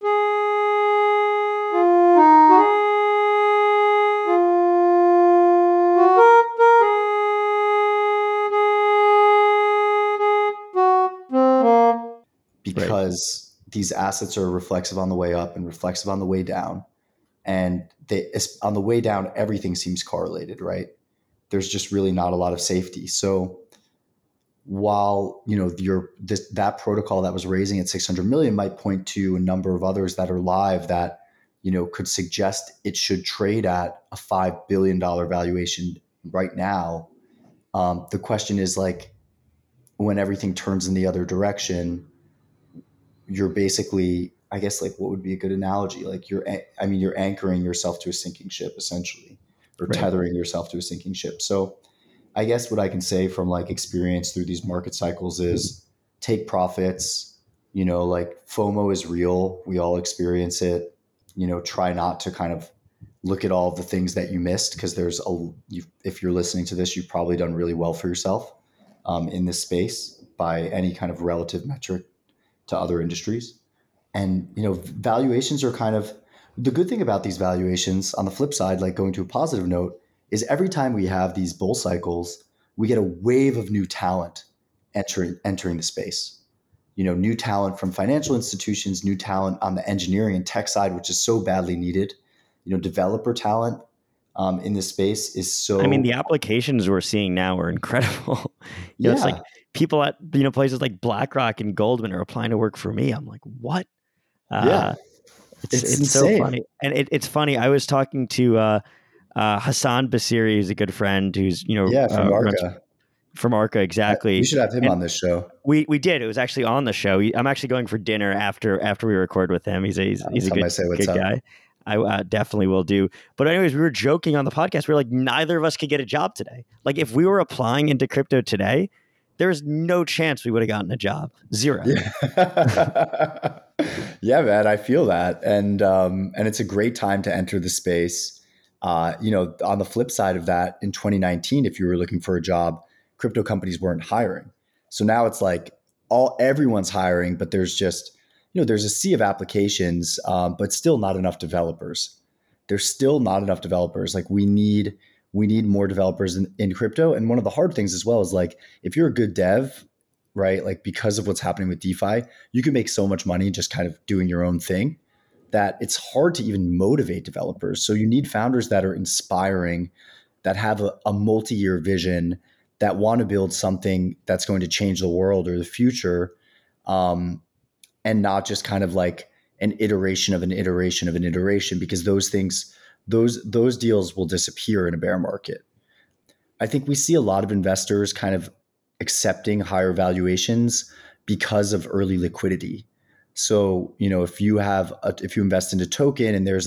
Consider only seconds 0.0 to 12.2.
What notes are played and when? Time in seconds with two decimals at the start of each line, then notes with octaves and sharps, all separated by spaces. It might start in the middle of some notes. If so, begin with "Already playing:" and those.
0.03 G#4
1.73 F4
2.16 D#4
2.49 F#4
2.57 G#4
4.27 F4
5.96 F#4
6.17 A#4
6.59 A#4
6.81 G#4
8.50 G#4
10.19 G#4
10.76 F#4
11.32 C4
11.60 A#3